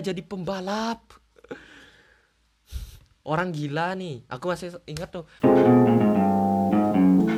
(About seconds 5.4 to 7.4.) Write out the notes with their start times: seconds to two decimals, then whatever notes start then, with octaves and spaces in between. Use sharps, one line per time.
5.43 C3 G#3 C4 F4 A4
5.66 B2
5.87 A#2
6.01 G#2
6.16 G2
6.73 G#2
6.94 F#2
7.17 E3 A3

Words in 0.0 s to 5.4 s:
jadi pembalap? Orang gila nih. Aku masih ingat tuh.